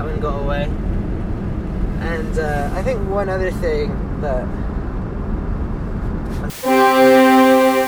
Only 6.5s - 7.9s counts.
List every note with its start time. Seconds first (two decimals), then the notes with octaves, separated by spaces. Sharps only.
6.64 C4 G4